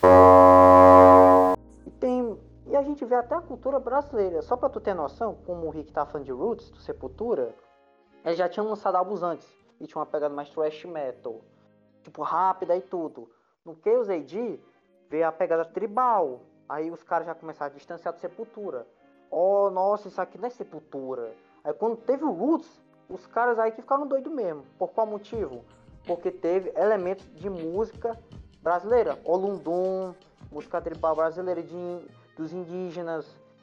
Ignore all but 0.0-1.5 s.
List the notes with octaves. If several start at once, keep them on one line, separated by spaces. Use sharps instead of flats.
F#2